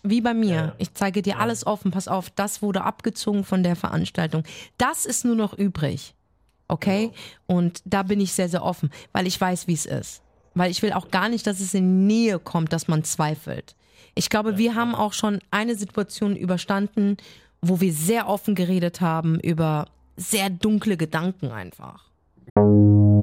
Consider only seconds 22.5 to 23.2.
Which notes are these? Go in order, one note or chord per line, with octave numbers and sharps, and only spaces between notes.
G#2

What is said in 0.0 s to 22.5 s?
Wie bei mir. Ja, ich zeige dir alles offen. Pass auf, das wurde abgezogen von der Veranstaltung. Das ist nur noch übrig. Okay? Genau. Und da bin ich sehr, sehr offen, weil ich weiß, wie es ist. Weil ich will auch gar nicht, dass es in Nähe kommt, dass man zweifelt. Ich glaube, wir haben auch schon eine Situation überstanden, wo wir sehr offen geredet haben über sehr dunkle Gedanken einfach.